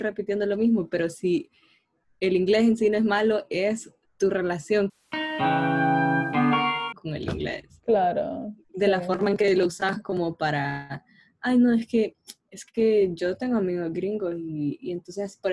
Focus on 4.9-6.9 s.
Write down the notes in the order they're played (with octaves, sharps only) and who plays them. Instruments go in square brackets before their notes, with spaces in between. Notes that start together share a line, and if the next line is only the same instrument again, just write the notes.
[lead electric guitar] D#4
[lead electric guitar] C#3 E3 [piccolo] G5
[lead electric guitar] D3 [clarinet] B3 [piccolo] C7
[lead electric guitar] A#4 [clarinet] C#6